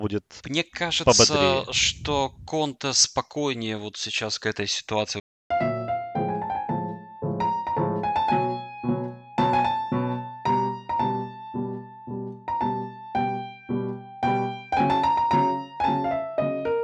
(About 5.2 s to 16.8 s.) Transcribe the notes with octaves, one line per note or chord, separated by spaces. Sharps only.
F5
A#2 F#3 E5
F5
A2 F3 G#3 G5
G#5
A5
G5
G#5
A2 F3 G#3 A5
A2 F3 G#3
A#5
A#5
A2 F3 G#3 A5
G#5
A5
B2 F#3 G#5
B2
F#3
B2 F#3 A5
G#5
A5
B2 F#3
B2 G3 A#5
A#5
B2 G3 A5
B2 G3
B2 G3
A#5
B2 G3 A5
B2 G3 G5
B2 G3
B2 G3 G5
G5
C#3 F#3 G#5
A5
A#5
A#5
C#3 F#3 A#5
G#5
C#3 F#3 A5
F5
E5
C#3 F#3 D#5
A#4